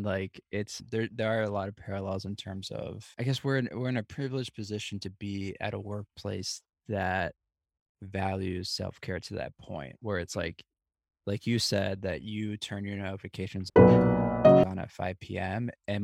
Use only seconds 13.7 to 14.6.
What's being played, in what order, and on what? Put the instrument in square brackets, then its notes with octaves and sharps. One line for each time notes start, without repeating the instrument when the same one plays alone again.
[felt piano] B1 A#2 F#3 B4
C#3 F#3 D#5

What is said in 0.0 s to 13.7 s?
like it's there there are a lot of parallels in terms of I guess we're in we're in a privileged position to be at a workplace that values self-care to that point where it's like like you said that you turn your notifications